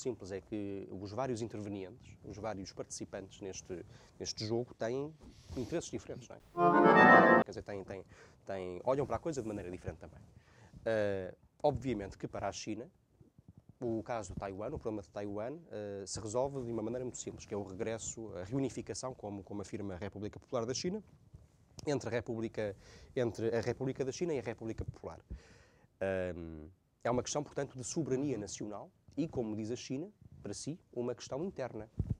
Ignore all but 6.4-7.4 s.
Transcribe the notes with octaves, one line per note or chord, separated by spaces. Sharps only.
D3 F3 F4
G#3 D4 D#4
E3 F#3 G3 A#3 E4 A4
F2 A2 G3 B3 D#5 A5
F3 A3 A#3 C4 E4
G2 C#3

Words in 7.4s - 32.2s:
Quer dizer, têm, têm, têm, olham para a coisa de maneira diferente também. Uh, obviamente que para a China, o caso do Taiwan, o problema de Taiwan, uh, se resolve de uma maneira muito simples, que é o regresso, a reunificação, como, como afirma a República Popular da China, entre a República, entre a República da China e a República Popular. É uma questão, portanto, de soberania nacional e, como diz a China, para si, uma questão interna.